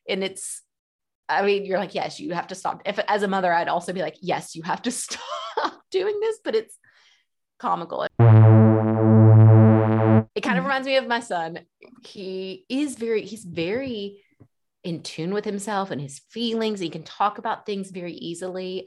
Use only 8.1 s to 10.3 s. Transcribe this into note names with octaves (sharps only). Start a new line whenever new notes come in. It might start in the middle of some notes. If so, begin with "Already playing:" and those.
A#2
A2